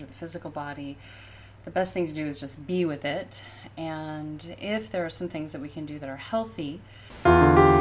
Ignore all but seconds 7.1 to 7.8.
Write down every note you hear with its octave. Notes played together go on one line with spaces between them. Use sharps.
E2 F4
D3
G4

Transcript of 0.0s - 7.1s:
or the physical body, the best thing to do is just be with it. And if there are some things that we can do that are healthy